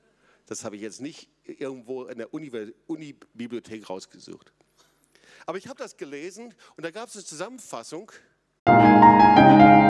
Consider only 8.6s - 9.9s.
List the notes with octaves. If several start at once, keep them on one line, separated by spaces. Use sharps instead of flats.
A#2 G#3 D#4 F5
G#5
A#5
G#5
C#3 G#3 D#4 G5
F5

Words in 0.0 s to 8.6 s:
Das habe ich jetzt nicht irgendwo in der Uni-Bibliothek rausgesucht. Aber ich habe das gelesen und da gab es eine Zusammenfassung